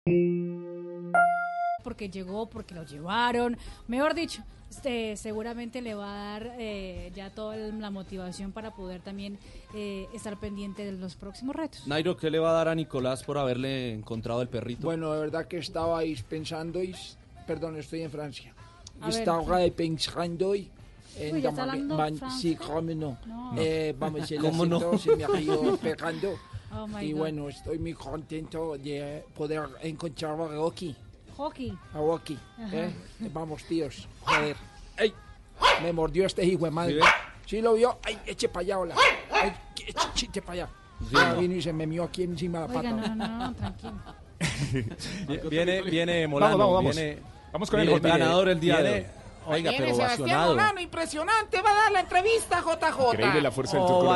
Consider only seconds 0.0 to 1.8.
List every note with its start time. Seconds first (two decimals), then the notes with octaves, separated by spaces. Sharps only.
0.07 F3
1.14 F5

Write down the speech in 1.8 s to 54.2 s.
porque llegó, porque lo llevaron, mejor dicho. este, seguramente le va a dar eh, ya toda la motivación para poder también eh, estar pendiente de los próximos retos. Nairo, ¿qué le va a dar a Nicolás por haberle encontrado el perrito? Bueno, de verdad que estabais pensando, y, perdón, estoy en Francia. A Estaba pensando y Uy, ¿ya está hablando francés? sí, cómo no. No. Eh, vamos, el ¿Cómo no? acento se me ha ido pegando. Oh, y God. bueno, estoy muy contento de poder encontrar a Rocky. Hockey. A Rocky. ¿eh? Vamos, tíos. Joder. ¡Ey! Me mordió este hijo de madre. ¿Sí? ¿Sí lo vio? ¡Ay, eche para allá, hola! ¡Ay, eche, eche para allá! Sí, Ya no. vino y se me mió aquí encima de la Oiga, pata. no, no, no, tranquilo. Viene, viene Molano. Vamos, vamos, vamos. Viene, Vamos con el viene- Jota. ganador el día de viene- hoy. Oiga, pero Sebastián ovacionado. Molano, impresionante, va a dar la entrevista, JJ. Increíble la fuerza del Tour Colombia.